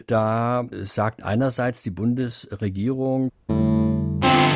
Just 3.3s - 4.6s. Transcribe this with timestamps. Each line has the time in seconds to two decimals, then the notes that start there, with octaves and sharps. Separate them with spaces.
3.49 F2 A2 D3 G3
4.23 D3 F3 B3 C4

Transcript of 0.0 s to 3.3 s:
da sagt einerseits die Bundesregierung,